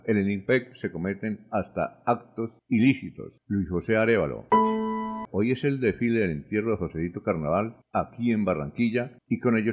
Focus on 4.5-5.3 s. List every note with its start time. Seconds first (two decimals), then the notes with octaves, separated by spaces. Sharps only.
4.52 A3 B5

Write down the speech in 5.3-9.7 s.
Hoy es el desfile del entierro de Joselito Carnaval aquí en Barranquilla y con ello